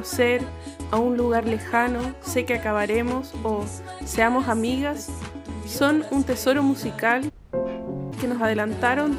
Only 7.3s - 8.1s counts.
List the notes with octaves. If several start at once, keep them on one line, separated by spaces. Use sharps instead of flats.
F3 A3 C4 F#4 A4 C5
C#3 F#3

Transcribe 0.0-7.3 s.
ser, A un lugar lejano, Sé que acabaremos o Seamos amigas son un tesoro musical